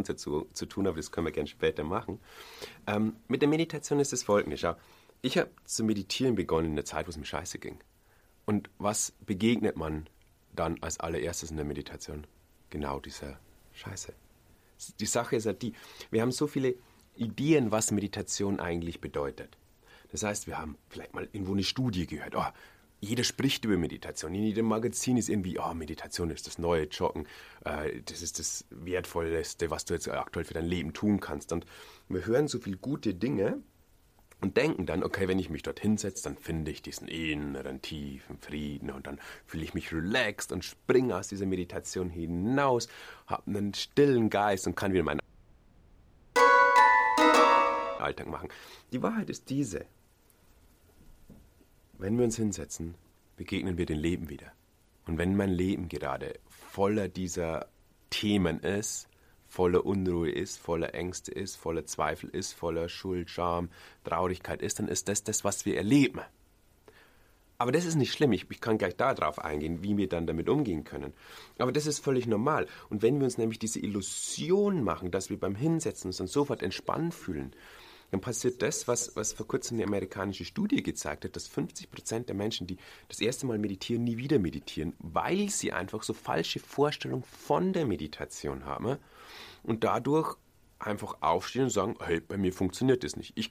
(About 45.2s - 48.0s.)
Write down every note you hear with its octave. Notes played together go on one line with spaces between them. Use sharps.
B4 C#5 B5 C#6
A5 B5
D#4 B4 E5
C#5 E5 A#5 D6